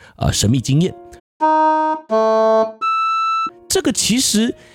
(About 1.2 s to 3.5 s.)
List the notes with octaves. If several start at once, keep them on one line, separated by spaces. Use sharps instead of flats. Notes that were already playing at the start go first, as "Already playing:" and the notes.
D#4
A3
E6